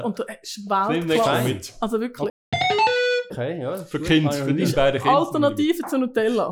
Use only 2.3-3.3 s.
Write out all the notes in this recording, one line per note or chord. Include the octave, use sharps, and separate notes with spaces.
F5
F#5
G#4
A5
B4